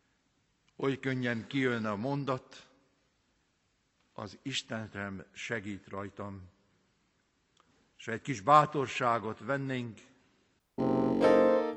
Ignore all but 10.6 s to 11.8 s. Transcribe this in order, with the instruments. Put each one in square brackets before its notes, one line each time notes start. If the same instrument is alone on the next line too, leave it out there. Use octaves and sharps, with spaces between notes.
[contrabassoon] F#1 [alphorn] C3
[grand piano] A#3 D#4 A4 [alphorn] C5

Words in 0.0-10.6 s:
oly könnyen kijön a mondat, az Istenem segít rajtam. És egy kis bátorságot vennénk,